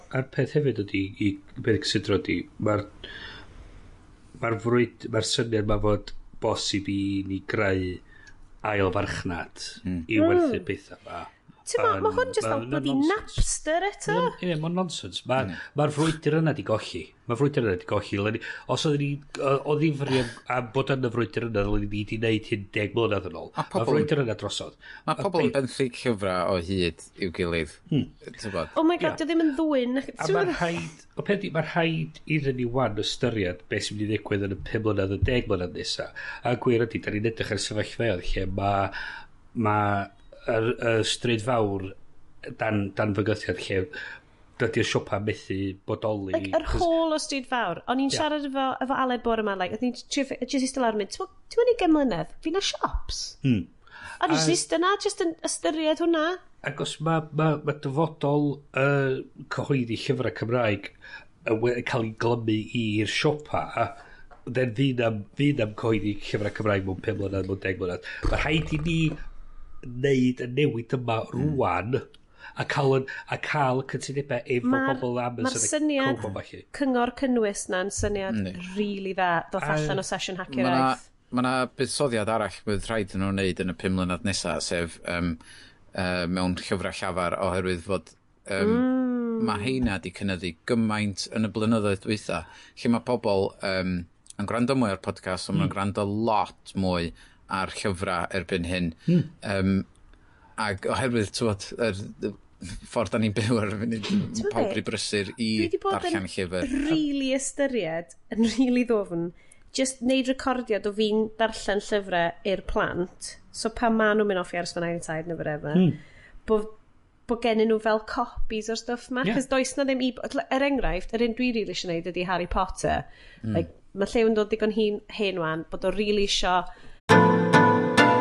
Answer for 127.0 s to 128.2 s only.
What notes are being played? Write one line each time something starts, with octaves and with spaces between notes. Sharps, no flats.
A2 F3 B3 D4
A2 F3 B3 D4
B2 B3 D4 F5 A5